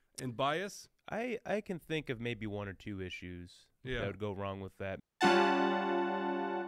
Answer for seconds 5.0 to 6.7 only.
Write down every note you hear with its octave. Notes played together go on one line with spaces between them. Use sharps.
G3 C#4 F4 F#5 A5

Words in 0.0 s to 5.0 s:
and bias? I, I can think of maybe one or two issues Yeah. that would go wrong with that.